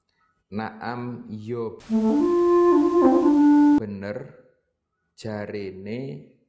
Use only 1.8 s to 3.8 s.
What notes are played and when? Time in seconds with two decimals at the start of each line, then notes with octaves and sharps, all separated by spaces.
1.89 A3
2.00 A3
2.10 D4
2.20 F4
2.72 D4
2.82 F4
2.92 F4
3.02 C4
3.12 F4
3.23 D4
3.33 D4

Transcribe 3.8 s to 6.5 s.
bener. Jarene